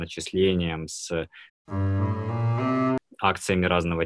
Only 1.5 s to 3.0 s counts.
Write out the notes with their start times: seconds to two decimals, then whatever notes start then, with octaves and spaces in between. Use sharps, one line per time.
1.68 G2
1.99 A2
2.29 A#2
2.60 C3